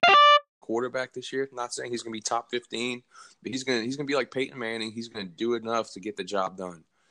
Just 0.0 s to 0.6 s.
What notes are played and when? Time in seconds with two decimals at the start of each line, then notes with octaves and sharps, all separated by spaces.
0.04 F5
0.09 G4
0.14 D5